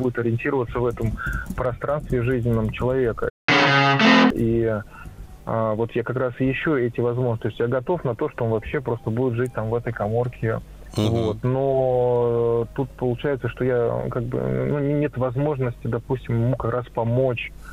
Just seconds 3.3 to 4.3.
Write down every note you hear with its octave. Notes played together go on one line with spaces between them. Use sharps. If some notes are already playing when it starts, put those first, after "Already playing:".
D3 C#4
C#3
A3 C4